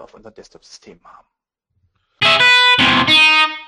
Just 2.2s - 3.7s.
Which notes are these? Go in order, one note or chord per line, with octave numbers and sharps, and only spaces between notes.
G#4 E5
B4
E2 C3
D#4